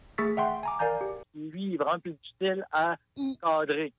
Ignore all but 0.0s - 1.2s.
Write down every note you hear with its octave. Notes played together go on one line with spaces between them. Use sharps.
A3 G#4 C#6 E6 A6 B6
E5 F#5 G5 C6
G#5 A#5 D6
A#4 D5 F5 G#5 A#5 G6
G4